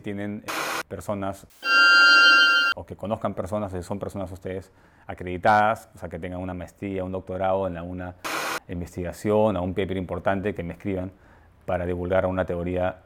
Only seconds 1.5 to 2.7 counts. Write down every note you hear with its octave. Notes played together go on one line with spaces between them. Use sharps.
F6 G6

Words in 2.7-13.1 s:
o que conozcan personas, si son personas ustedes acreditadas, o sea, que tengan una maestría, un doctorado en una investigación, a un paper importante que me escriban para divulgar una teoría